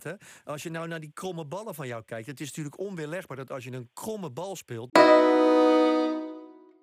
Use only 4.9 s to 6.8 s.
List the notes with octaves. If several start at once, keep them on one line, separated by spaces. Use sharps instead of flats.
B3 D#4 E4 F#4 D#5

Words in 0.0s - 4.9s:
Hè? Als je nou naar die kromme ballen van jou kijkt... het is natuurlijk onweerlegbaar dat als je een kromme bal speelt...